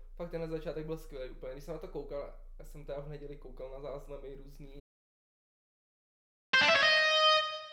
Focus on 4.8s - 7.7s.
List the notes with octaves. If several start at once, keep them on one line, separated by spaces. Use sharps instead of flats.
C5
D4
E5
C#5
D#5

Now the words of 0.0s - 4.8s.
Fakt ten začátek byl skvělý úplně. Když jsem na to koukal, já jsem teda v neděli koukal na záznamy různý,